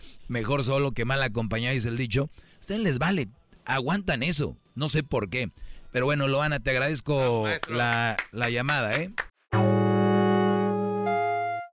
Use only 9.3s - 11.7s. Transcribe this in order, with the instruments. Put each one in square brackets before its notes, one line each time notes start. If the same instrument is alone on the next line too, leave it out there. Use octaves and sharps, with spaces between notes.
[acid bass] A2 [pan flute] G3 [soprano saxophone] F#4 [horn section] G#4
[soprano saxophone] F5